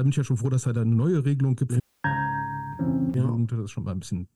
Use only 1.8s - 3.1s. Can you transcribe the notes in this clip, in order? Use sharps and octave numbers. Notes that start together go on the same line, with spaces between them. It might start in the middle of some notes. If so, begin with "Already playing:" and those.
C2 G#2 C#3 A#5 G6 G#6
F2 G#2 C#3 E3 C4 C#4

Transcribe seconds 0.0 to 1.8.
Da bin ich ja schon froh, dass es da eine neue Regelung gibt ja.